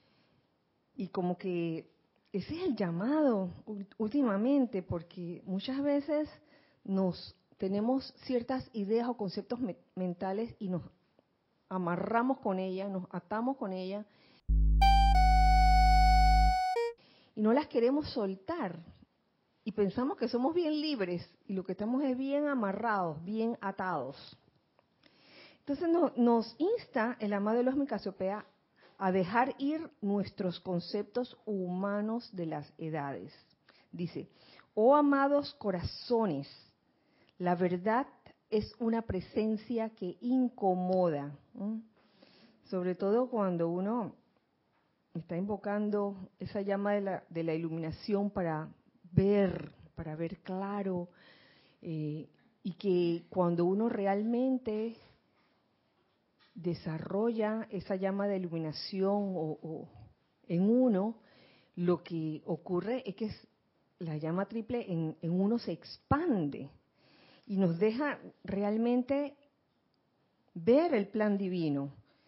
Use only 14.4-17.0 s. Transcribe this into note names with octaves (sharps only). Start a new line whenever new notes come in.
G#1
G5
F#5
A#4